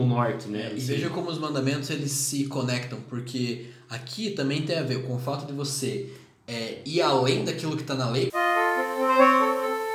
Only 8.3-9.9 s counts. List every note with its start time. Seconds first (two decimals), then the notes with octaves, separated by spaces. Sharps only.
8.34 F4 D#5
8.56 A4
8.77 C4
8.98 C4
9.08 C5
9.19 C4 C#5
9.40 A4
9.61 A4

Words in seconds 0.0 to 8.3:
norte, né? E veja como os mandamentos eles se conectam, porque aqui também tem a ver com o fato de você é, ir além daquilo que está na lei